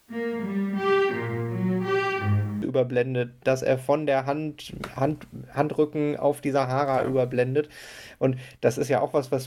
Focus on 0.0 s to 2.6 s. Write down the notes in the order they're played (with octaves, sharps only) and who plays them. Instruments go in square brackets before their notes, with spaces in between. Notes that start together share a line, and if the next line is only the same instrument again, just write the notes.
[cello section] A#3
G3
G4
A#2
F#3
G4
G#2